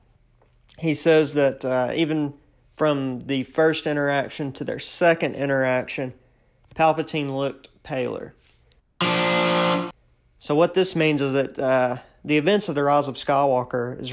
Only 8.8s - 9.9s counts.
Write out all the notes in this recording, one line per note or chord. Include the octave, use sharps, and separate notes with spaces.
F3 D4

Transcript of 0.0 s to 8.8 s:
He says that uh, even from the first interaction to their second interaction, Palpatine looked paler.